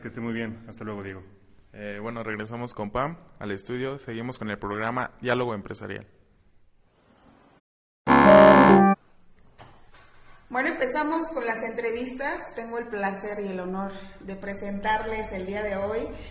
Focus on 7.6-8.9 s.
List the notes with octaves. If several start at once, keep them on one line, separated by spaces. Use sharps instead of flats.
C#2 B3
G3 D5 D#5
C4
G3 F4 G4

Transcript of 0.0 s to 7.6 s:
que esté muy bien. Hasta luego, Diego. Eh, bueno, regresamos con Pam al estudio. Seguimos con el programa Diálogo Empresarial.